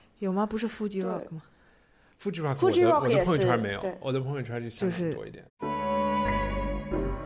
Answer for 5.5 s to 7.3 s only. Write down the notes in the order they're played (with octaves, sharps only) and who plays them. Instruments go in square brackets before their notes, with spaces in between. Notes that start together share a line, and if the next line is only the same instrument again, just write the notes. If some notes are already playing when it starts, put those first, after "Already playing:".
[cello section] D2 G#3 C#5 [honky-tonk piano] D3 A3 [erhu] B4
[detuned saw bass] G1 [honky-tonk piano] G#6 B6
[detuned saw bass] F#1 [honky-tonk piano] C3 D#3 G3